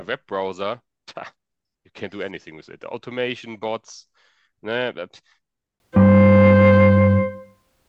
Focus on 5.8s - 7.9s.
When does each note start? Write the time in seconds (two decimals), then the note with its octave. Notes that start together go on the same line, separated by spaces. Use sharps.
5.96 G2 C5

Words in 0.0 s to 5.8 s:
web browser, you can't do anything with it. Automation bots, nah, but